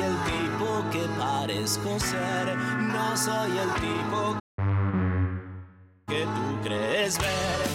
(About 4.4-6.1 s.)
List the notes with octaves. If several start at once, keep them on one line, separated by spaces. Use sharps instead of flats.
G2
F#2